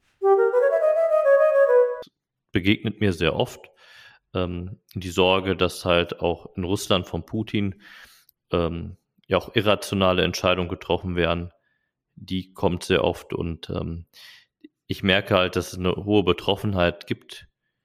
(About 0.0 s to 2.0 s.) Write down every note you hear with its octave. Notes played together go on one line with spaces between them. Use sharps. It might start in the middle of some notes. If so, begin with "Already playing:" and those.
G4
A#4
B4
C#5
E5
D#5
E5
D#5
C#5
D#5
C#5
B4